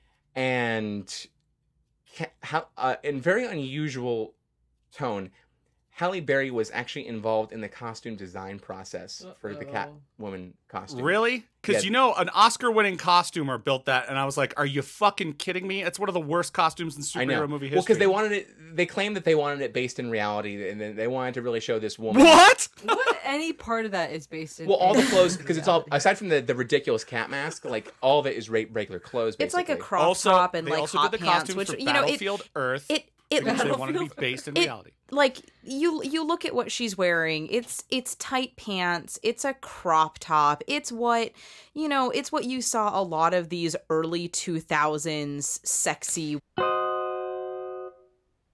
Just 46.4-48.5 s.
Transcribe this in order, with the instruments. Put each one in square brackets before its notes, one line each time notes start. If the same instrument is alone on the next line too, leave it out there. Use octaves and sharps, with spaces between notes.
[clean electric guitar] F#4 C5 D#5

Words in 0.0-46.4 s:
and uh, in very unusual tone. Halle Berry was actually involved in the costume design process for the Catwoman costume. Really? Because Yeah. you know, an Oscar-winning costumer built that, and I was like, "Are you fucking kidding me?" It's one of the worst costumes in I know. superhero movie history. Well, because they wanted it. They claimed that they wanted it based in reality, and then they wanted to really show this woman. what? What any part of that is based in? Well, all the clothes because it's all aside from the, the ridiculous cat mask, like all of it is regular clothes. Basically. It's like a crop Also, top and they like also hot did the pants, costumes which for you know it Battlefield Earth. it it because they wanted to be based in it- reality. like you you look at what she's wearing it's it's tight pants it's a crop top it's what you know it's what you saw a lot of these early 2000s sexy She could